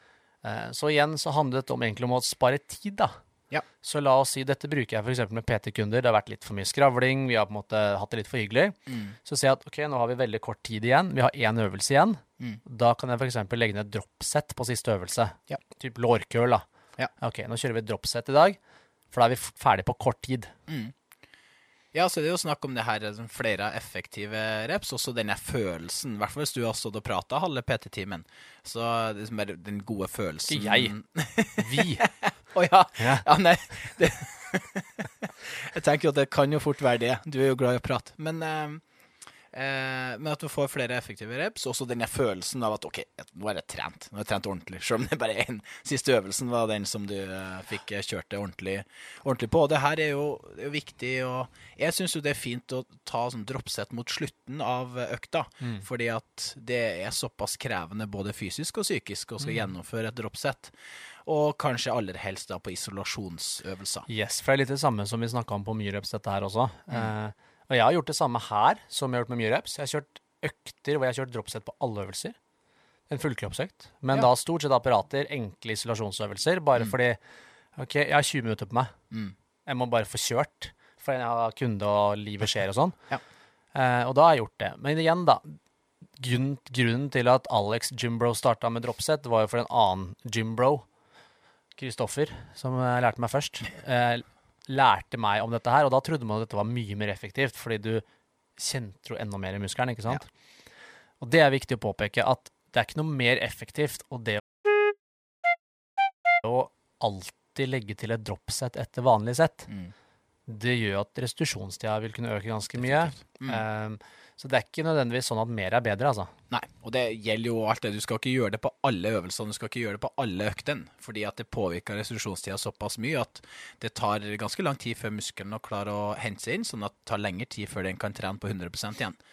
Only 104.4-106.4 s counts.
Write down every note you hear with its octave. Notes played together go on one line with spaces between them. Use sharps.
G#4
F5
G5
F5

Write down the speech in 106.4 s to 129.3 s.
å alltid legge til et dropset etter vanlig sett, Mm. det gjør at restitusjonstida vil kunne øke ganske mye. Mm. Um, så det er ikke nødvendigvis sånn at mer er bedre, altså. Nei, og det gjelder jo alt det. Du skal ikke gjøre det på alle øvelsene, du skal ikke gjøre det på alle øktene. Fordi at det påvirker restitusjonstida såpass mye at det tar ganske lang tid før muskelen klarer å hente seg inn, sånn at det tar lengre tid før den kan trene på 100% igjen.